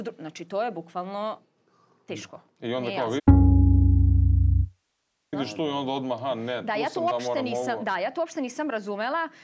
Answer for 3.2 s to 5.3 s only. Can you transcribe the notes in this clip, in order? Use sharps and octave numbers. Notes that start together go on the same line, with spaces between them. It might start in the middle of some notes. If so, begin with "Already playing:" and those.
C2 F#2 C#4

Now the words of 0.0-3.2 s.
dru- Znači, to je bukvalno teško. I onda Nije kao jasno.